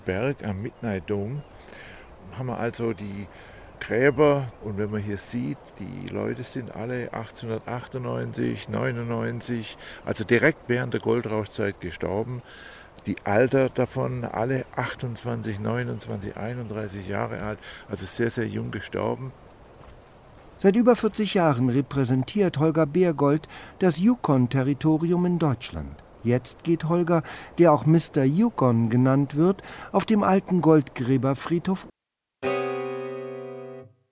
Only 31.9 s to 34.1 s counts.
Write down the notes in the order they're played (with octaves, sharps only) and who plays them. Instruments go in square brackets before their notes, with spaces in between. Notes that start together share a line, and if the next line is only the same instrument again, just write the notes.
[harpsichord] C3 B3 C#5 D#6